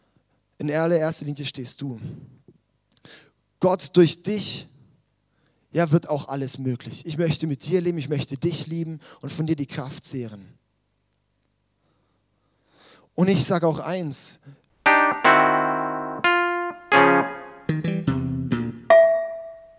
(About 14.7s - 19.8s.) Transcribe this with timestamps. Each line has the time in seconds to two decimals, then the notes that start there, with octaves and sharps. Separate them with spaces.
14.86 D4 D#4 G4
15.25 D#3 C4 E4 F#4
16.24 F4
16.92 C#3 F3 C#4 G#4
17.69 D#3
17.84 E3 G3
18.07 E2 C3
18.51 D2 A#2
18.90 E5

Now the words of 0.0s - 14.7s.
in allererster Linie stehst du. Gott, durch dich ja, wird auch alles möglich. Ich möchte mit dir leben, ich möchte dich lieben und von dir die Kraft zehren. Und ich sage auch eins,